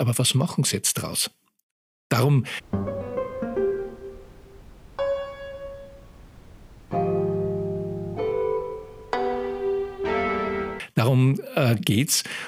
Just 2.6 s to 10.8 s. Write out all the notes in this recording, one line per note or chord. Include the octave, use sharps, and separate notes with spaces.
G2
C#5
B3
C5
A#3
G4
C#5
G#2 D#3 F3 G4 D#5
G4 A4 B4 C5 F#5
B3 G4
E2 G3 A#3 A4 E5